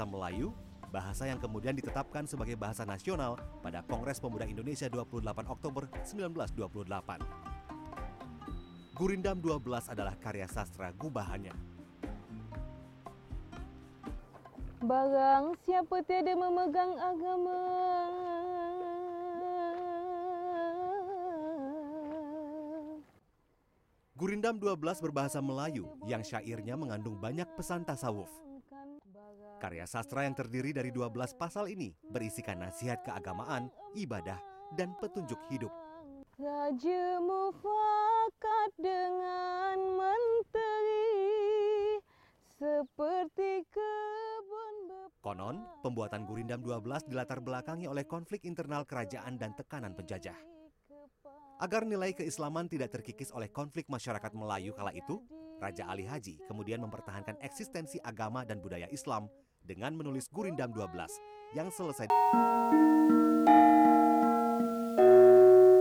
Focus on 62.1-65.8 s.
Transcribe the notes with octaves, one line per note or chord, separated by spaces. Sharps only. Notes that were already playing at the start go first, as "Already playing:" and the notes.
Already playing: G#4 F#5 A#5
A#3
D#4
A#3
D#4 F5 G#5
A#3
A#3
A#3
F#4 D#5 F#5
F#4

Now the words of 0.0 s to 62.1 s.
Melayu, bahasa yang kemudian ditetapkan sebagai bahasa nasional pada Kongres Pemuda Indonesia 28 Oktober 1928. Gurindam 12 adalah karya sastra gubahannya. Barang siapa tiada memegang agama Gurindam 12 berbahasa Melayu yang syairnya mengandung banyak pesan tasawuf. Karya sastra yang terdiri dari 12 pasal ini berisikan nasihat keagamaan, ibadah, dan petunjuk hidup. Raja mufakat dengan menteri seperti kebun Konon, pembuatan Gurindam 12 dilatar belakangi oleh konflik internal kerajaan dan tekanan penjajah. Agar nilai keislaman tidak terkikis oleh konflik masyarakat Melayu kala itu, Raja Ali Haji kemudian mempertahankan eksistensi agama dan budaya Islam dengan menulis Gurindam 12 yang selesai